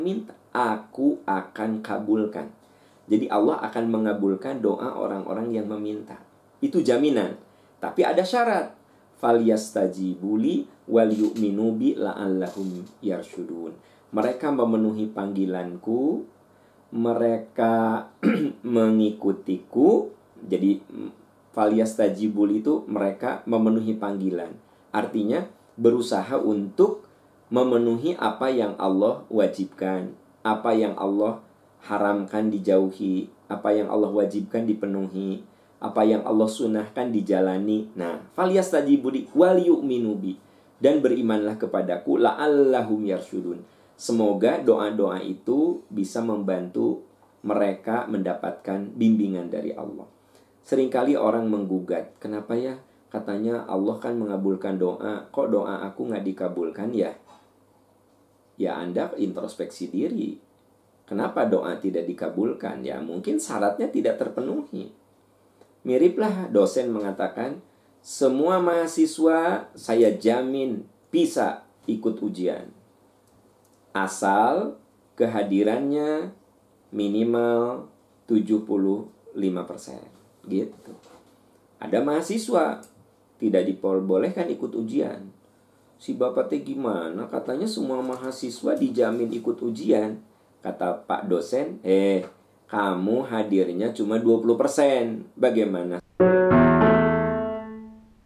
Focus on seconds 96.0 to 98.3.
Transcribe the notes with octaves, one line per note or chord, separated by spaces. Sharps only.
F#3
E2
A3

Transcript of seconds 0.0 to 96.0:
minta. Aku akan kabulkan. Jadi Allah akan mengabulkan doa orang-orang yang meminta. Itu jaminan. Tapi ada syarat. Falyastajibuli wal yu'minu bi la'allahum yarshudun. Mereka memenuhi panggilanku, mereka mengikutiku. Jadi falyastajibul itu mereka memenuhi panggilan. Artinya berusaha untuk memenuhi apa yang Allah wajibkan, apa yang Allah haramkan dijauhi, apa yang Allah wajibkan dipenuhi, apa yang Allah sunahkan dijalani. Nah, falyastajibuli wal yu'minu bi dan berimanlah kepadaku la'allahum yarsyudun. Semoga doa-doa itu bisa membantu mereka mendapatkan bimbingan dari Allah. Seringkali orang menggugat, kenapa ya? Katanya Allah kan mengabulkan doa, kok doa aku nggak dikabulkan ya? Ya Anda introspeksi diri. Kenapa doa tidak dikabulkan? Ya mungkin syaratnya tidak terpenuhi. Miriplah dosen mengatakan, semua mahasiswa saya jamin bisa ikut ujian. Asal kehadirannya minimal 75%. Gitu. Ada mahasiswa tidak diperbolehkan ikut ujian si bapak teh gimana? Katanya semua mahasiswa dijamin ikut ujian. Kata Pak dosen, eh kamu hadirnya cuma 20%. Bagaimana